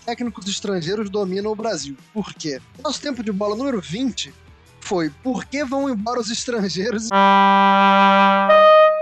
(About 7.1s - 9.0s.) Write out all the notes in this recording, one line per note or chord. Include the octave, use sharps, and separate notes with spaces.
G3
D#5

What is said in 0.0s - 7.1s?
técnicos estrangeiros dominam o Brasil. Por quê? Nosso tempo de bola número 20 foi Por que vão embora os estrangeiros